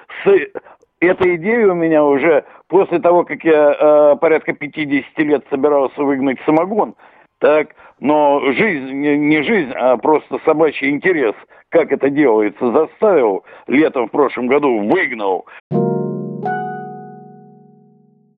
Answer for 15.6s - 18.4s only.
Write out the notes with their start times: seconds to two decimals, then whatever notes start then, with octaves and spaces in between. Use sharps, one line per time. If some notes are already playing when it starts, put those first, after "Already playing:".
15.71 D3 F#3 G#3 A#3 F4 A#4
16.43 G#4 F#5